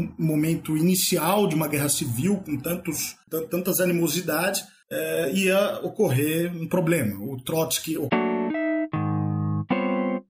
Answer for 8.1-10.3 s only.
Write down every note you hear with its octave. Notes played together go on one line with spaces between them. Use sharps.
F#3 A3 A#3 D4 F#4
D#4 E5
G#2 D#3
G3 B3 C4 F4 C5 C#5